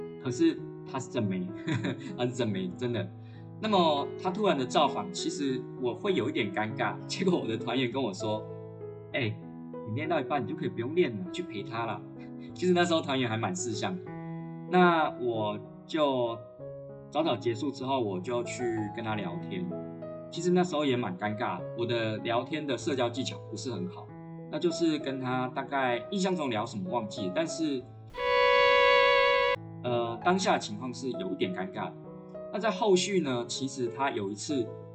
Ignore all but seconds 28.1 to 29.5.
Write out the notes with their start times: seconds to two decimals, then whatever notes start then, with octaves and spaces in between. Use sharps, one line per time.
28.20 B4 C#5